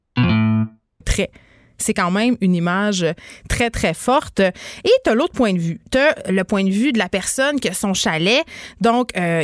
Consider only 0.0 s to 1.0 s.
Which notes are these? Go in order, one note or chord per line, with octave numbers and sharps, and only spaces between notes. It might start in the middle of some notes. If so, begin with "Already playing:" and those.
B2
F2
A2